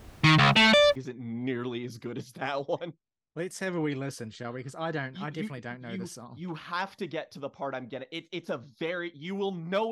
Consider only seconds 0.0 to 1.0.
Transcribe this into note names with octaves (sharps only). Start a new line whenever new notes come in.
D#3
C#2
A3
D5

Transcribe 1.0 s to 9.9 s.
isn't nearly as good as that one. Let's have a wee listen, shall we? Because I don't, I definitely you- don't know you, the song. You have to get to the part I'm getting. It, it's a very you will know